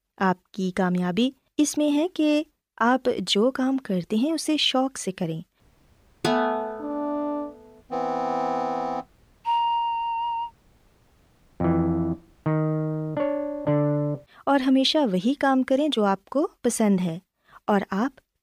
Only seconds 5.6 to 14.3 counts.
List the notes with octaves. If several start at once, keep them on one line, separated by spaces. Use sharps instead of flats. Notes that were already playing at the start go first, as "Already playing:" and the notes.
A3 B3 G#5
D4
E3 B3 C4
A#5
F2 E3
D#3
D4 C#5
D3 D4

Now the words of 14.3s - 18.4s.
اور ہمیشہ وہی کام کریں جو آپ کو پسند ہے اور آپ